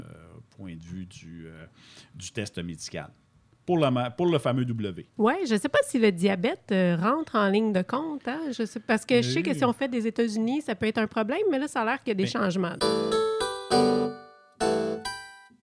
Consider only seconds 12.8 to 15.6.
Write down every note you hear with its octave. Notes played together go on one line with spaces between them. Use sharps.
G2 E3 A3 B4 D5
A4 C#5
G4 B4
F#2 D3 G3 B3 D5 F#5
G2 E3 A3 F#5 A5
G5 B5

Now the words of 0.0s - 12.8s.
euh, point de vue du, euh, du test médical. Pour, la, pour le fameux W. Oui, je ne sais pas si le diabète euh, rentre en ligne de compte. Hein? Je sais, parce que je sais que si on fait des États-Unis, ça peut être un problème, mais là, ça a l'air qu'il y a des changements.